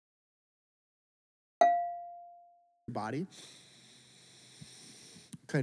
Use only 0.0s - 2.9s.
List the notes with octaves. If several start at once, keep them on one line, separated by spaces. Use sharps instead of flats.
F5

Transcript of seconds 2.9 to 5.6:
body? Okay,